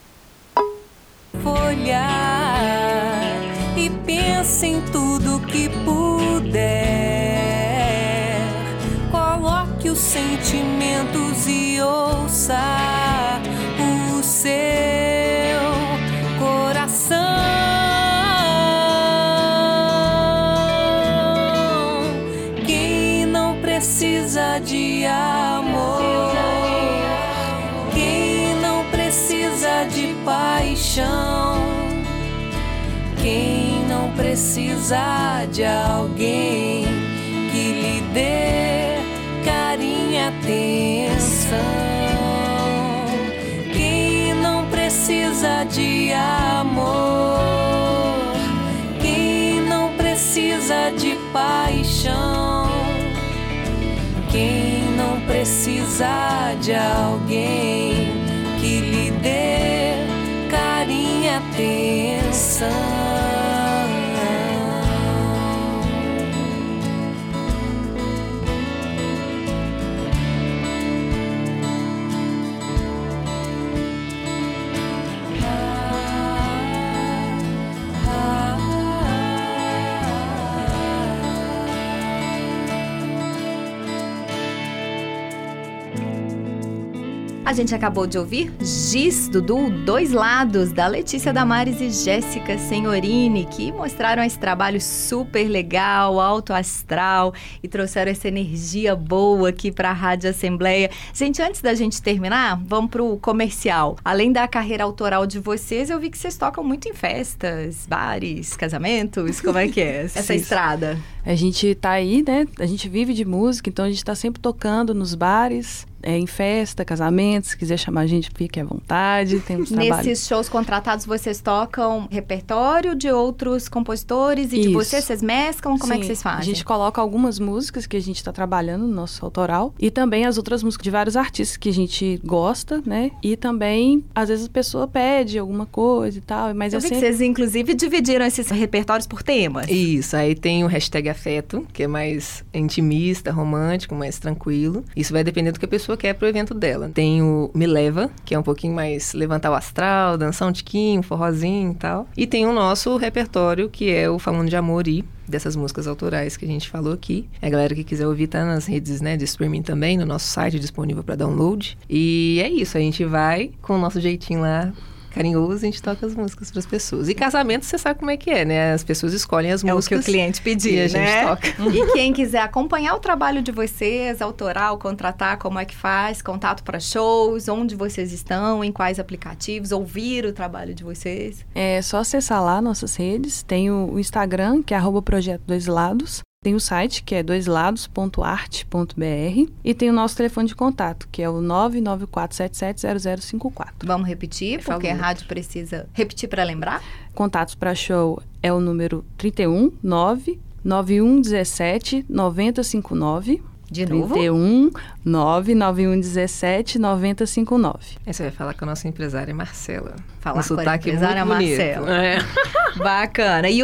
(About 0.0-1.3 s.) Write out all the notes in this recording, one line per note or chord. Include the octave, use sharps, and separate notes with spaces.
G#4 B5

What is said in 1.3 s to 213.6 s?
folha e pense em tudo que puder sentimentos e ouça o seu coração. Quem não precisa de amor, quem não precisa de paixão, quem não precisa de alguém que lhe dê minha atenção. Quem não precisa de amor, quem não precisa de paixão, quem não precisa de alguém que lhe dê carinho atenção. A gente acabou de ouvir Giz, Dudu, Dois Lados, da Letícia Damares e Jéssica Senhorini, que mostraram esse trabalho super legal, alto astral e trouxeram essa energia boa aqui para a Rádio Assembleia. Gente, antes da gente terminar, vamos pro comercial. Além da carreira autoral de vocês, eu vi que vocês tocam muito em festas, bares, casamentos. Como é que é essa estrada? A gente tá aí, né? A gente vive de música, então a gente tá sempre tocando nos bares, é, em festa, casamentos. Se quiser chamar a gente, fique à vontade. Temos trabalho. Nesses shows contratados, vocês tocam repertório de outros compositores e de Isso. vocês? Vocês mesclam? Como é que Sim, vocês fazem? A gente coloca algumas músicas que a gente está trabalhando no nosso autoral e também as outras músicas de vários artistas que a gente gosta, né? E também, às vezes, a pessoa pede alguma coisa e tal, mas Eu é vi que sempre... vocês, inclusive, dividiram esses repertórios por temas. Isso, aí tem o hashtag afeto, que é mais intimista, romântico, mais tranquilo. Isso vai depender do que a pessoa quer pro evento dela. Tem o Me Leva, que é um pouquinho mais levantar o astral, dançar um tiquinho, forrozinho e tal. E tem o nosso repertório, que é o Falando de Amor e dessas músicas autorais que a gente falou aqui. A galera que quiser ouvir tá nas redes, né, de streaming também, no nosso site disponível para download. E é isso, a gente vai com o nosso jeitinho lá carinhoso, a gente toca as músicas para as pessoas. E casamento, você sabe como é que é, né? As pessoas escolhem as É o que músicas. o cliente pedir, e a gente né? toca. E quem quiser acompanhar o trabalho de vocês, autoral, contratar, como é que faz, contato para shows, onde vocês estão, em quais aplicativos, ouvir o trabalho de vocês. É só acessar lá nossas redes. Tem o o Instagram, que é arroba projeto dois lados. Tem o site, que é doislados.arte.br. E tem o nosso telefone de contato, que é o 994770054. Vamos repetir, Por porque a favor. rádio precisa repetir para lembrar. Contatos para show é o número 31 9 9117 9059. De novo. 31 99117 9059. Aí você vai falar com a nossa empresária Marcela. Falar um com a sotaque empresária. Marcela. É. Bacana. E